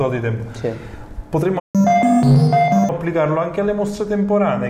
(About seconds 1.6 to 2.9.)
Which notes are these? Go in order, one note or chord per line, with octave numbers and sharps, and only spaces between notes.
G3
F5
B3
C#3
D#3
F5
G3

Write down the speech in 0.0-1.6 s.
lato di tempo. Sì potremmo